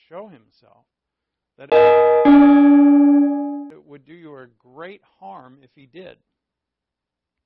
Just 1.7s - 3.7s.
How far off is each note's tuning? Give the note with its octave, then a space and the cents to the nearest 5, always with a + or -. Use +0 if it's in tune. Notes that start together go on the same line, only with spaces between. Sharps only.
A#4 +35 D#5 +0 G#5 +25
D4 -40 D5 +0 G#5 +0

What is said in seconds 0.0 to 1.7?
show himself that